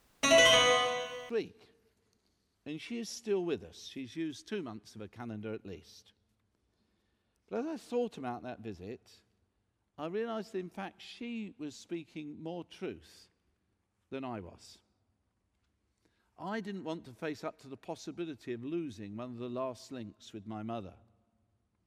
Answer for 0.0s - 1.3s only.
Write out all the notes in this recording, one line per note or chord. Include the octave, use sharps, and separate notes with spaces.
C#4
E4
B4
C5
B3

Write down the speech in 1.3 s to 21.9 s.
week, and she is still with us. She's used two months of her calendar at least. But as I thought about that visit, I realized that in fact she was speaking more truth than I was. I didn't want to face up to the possibility of losing one of the last links with my mother.